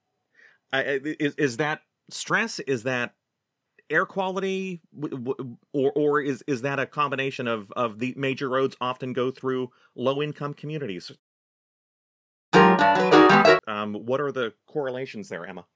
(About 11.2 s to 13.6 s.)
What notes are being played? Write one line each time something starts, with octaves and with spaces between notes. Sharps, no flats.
G#2 F#3 F4 G4 A#4
G2 D4
F#3 B4
D#4 F4 F#4 G#4 A#4 D5
G3 G#3 A#3 B3
F#4 A#4 C#5 E5